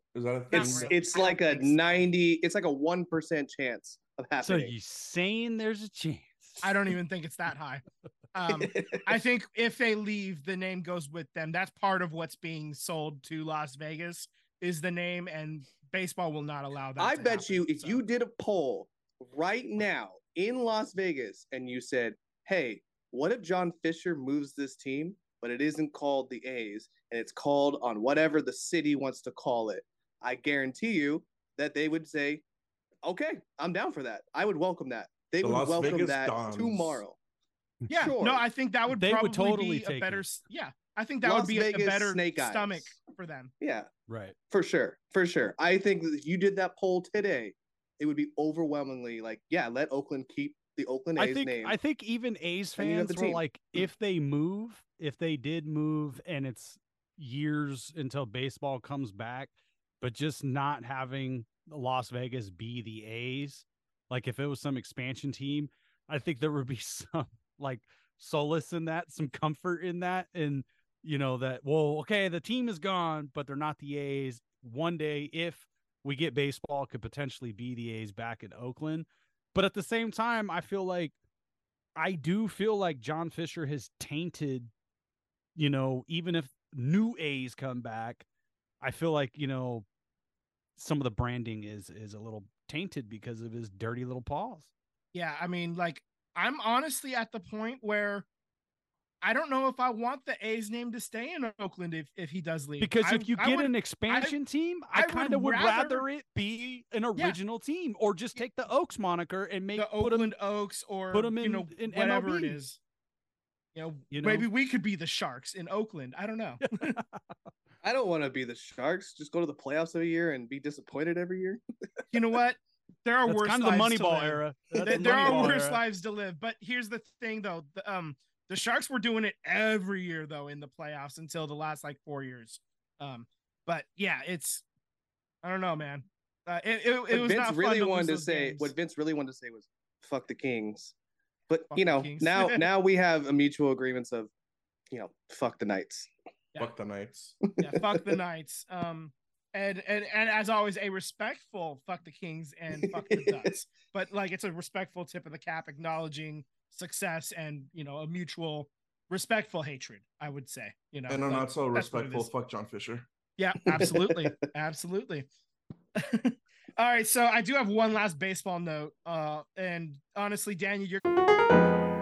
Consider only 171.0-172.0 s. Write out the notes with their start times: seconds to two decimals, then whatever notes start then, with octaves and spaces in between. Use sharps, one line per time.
171.05 F4
171.17 F#4
171.28 G#4
171.39 A#4
171.50 F2 F3 G#3 B3 B4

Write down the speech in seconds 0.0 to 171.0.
Is that a thing? It's really. it's like a 90, it's like a 1% chance of happening. So happening. you saying there's a chance? I don't even think it's that high. Um, I think if they leave, the name goes with them. That's part of what's being sold to Las Vegas is the name, and baseball will not allow that. I bet happen, you if so. you did a poll right now in Las Vegas and you said, "Hey, what if John Fisher moves this team, but it isn't called the A's and it's called on whatever the city wants to call it?" I guarantee you that they would say, "Okay, I'm down for that. I would welcome that." They The would Las welcome Vegas that Dons. tomorrow. Yeah, sure. no, I think that would They would probably totally be a better. it. Yeah, I think that Las would be a- a better Snake Eyes. stomach for them. Yeah, Right. for sure, for sure. I think that if you did that poll today, it would be overwhelmingly like, yeah, let Oakland keep the Oakland A's I think name. I think even A's And you have fans the were team. like, hmm. if they move, if they did move, and it's years until baseball comes back, but just not having Las Vegas be the A's, like if it was some expansion team, I think there would be some like solace in that, some comfort in that, and you know that well, okay, the team is gone, but they're not the A's. One day, if we get baseball, could potentially be the A's back in Oakland. But at the same time, I feel like I do feel like John Fisher has tainted, you know, even if new A's come back, I feel like, you know, some of the branding is is a little tainted because of his dirty little paws. Yeah, I mean, like I'm honestly at the point where I don't know if I want the A's name to stay in Oakland if, if he does leave. Because I- if you I get would- an expansion team, I, I kind of would rather, rather- it be an Yeah. original team or just take the Oaks moniker and make the put 'em- Oakland Oaks or put 'em you in- know in whatever it MLB. is. You know, You maybe we could be the Sharks in Oakland. I don't know. I don't want to be the Sharks. Just go to the playoffs every year and be disappointed every year. you know what? There are That's worse kind of the lives to Moneyball live. era. That's There, the there are worse era. lives to live. But here's the thing, though. The, um, the Sharks were doing it every year though in the playoffs until the last like four years. Um, but yeah, it's I don't know, man. Uh, it, it, it was Vince not fun really to wanted to say, games. what Vince really wanted to say was, "Fuck the Kings." But Fuck you know, now now we have a mutual agreements of, you know, fuck the Knights. Yeah. Fuck the Knights. yeah, fuck the Knights. Um, and and and as always, a respectful fuck the Kings and fuck the Ducks. But like, it's a respectful tip of the cap, acknowledging success and you know a mutual respectful hatred. I would say, you know, And I'm not so that's what it respectful. Fuck John Fisher. Yeah, absolutely, absolutely. All right, so I do have one last baseball note, uh, and honestly, Daniel, you're